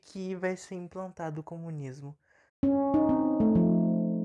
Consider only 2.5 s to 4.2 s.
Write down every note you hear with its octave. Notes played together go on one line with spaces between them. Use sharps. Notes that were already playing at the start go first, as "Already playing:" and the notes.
C#4
D#4
C4
A3
F3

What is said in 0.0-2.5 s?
que vai ser implantado o comunismo.